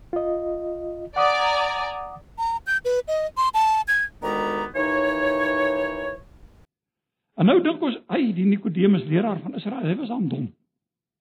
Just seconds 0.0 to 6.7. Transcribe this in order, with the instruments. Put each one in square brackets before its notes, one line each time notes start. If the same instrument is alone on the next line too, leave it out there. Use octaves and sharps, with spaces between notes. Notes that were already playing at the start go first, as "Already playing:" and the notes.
[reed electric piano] F4 D#5
[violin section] D5 G#5 A#5 [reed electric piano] F#5 D6 D#6
[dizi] A#5
G6
B4
D#5
C6
A5
G#6
[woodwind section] D2 D#3 G#3 B3 G4 A#5
D#2 E3 D#4 C#5